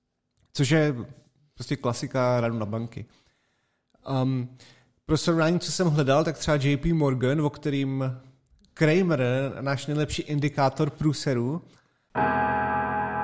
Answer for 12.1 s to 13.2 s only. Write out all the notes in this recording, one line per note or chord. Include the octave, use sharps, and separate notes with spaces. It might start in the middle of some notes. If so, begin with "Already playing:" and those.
E1 E2 C3